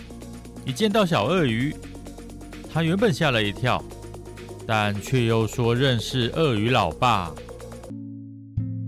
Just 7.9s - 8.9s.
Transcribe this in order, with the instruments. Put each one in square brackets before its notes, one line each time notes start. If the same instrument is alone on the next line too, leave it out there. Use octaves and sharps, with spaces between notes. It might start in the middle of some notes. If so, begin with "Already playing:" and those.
Already playing: [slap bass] A2 A3 C#4
A2 F3 C4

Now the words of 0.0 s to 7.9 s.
一见到小鳄鱼，他原本吓了一跳，但却又说认识鳄鱼老爸。